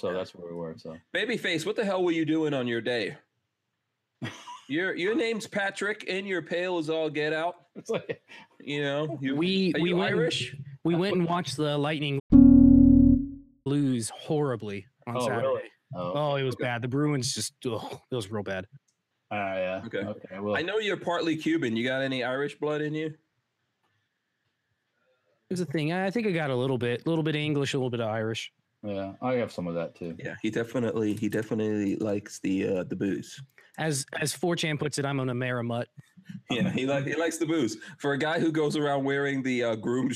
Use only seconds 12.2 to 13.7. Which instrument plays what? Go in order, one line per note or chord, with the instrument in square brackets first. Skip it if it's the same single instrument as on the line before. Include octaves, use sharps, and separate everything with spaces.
[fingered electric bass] E1 B3 C#4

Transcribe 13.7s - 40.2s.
lose horribly on Oh, Saturday. really? oh, Oh, it was bad. The Bruins just oh, it was real bad. Ah, yeah. Okay. Okay. Well, I know you're partly Cuban. You got any Irish blood in you? Here's the thing. I think I got a little bit, a little bit of English, a little bit of Irish. yeah, I have some of that too. Yeah, he definitely he definitely likes the uh, the booze. As as 4chan puts it, I'm an Amerimut. Yeah, he like he likes the booze. For a guy who goes around wearing the uh, groom's